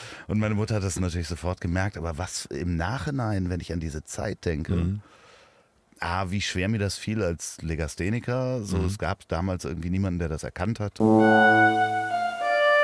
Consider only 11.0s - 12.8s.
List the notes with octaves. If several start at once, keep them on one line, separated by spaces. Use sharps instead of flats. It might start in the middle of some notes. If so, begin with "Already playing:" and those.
Already playing: A2
F#5
F5
D5